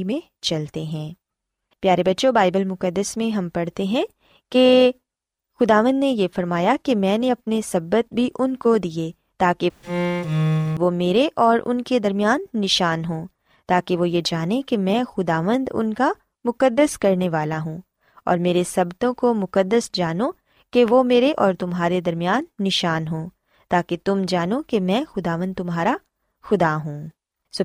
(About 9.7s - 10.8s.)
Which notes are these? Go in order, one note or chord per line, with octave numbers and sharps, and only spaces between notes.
F3
D#3